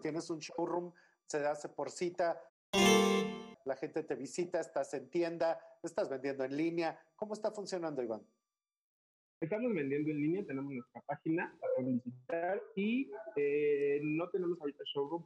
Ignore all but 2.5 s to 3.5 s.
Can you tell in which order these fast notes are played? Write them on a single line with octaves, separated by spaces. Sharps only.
G3 F4 A#3 A4